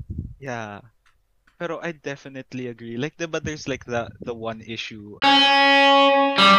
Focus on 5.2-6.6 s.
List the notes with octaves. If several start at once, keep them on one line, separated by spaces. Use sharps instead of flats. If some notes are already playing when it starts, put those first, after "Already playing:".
C#4
G3